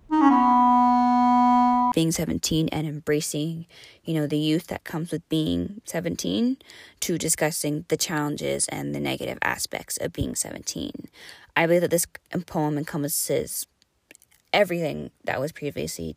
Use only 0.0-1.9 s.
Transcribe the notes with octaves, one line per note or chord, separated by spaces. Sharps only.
D#4
C#4
B3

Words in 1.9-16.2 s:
being 17 and embracing, you know, the youth that comes with being 17, to discussing the challenges and the negative aspects of being 17. I believe that this poem encompasses everything that was previously